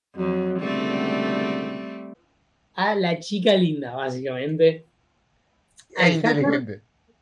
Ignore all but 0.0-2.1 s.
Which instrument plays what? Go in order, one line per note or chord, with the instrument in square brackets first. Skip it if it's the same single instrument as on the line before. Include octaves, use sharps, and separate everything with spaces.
[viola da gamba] F2 [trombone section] F#3
[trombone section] C#2 B2 D3 [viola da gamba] G3 A3 C4